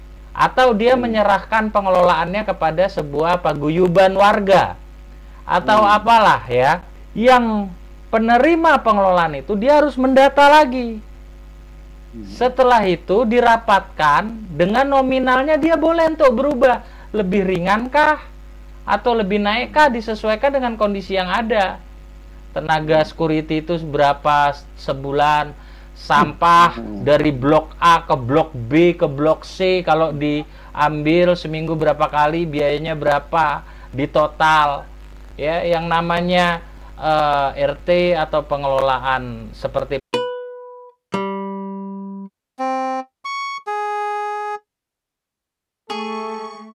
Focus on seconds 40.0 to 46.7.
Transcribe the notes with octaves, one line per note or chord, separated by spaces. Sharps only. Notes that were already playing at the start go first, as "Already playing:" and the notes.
B4
G3
C4
C#6
G#4
A3 G#4 A4 C#6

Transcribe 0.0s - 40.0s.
atau dia hmm. menyerahkan pengelolaannya kepada sebuah paguyuban warga atau hmm. apalah ya yang penerima pengelolaan itu dia harus mendata lagi. Hmm. Setelah itu dirapatkan dengan nominalnya dia boleh untuk berubah lebih ringankah atau lebih naikkah disesuaikan dengan kondisi yang ada. Tenaga security itu berapa sebulan, sampah hmm. dari blok A ke blok B ke blok C kalau diambil seminggu berapa kali biayanya berapa di total ya yang namanya uh, eh, RT atau pengelolaan seperti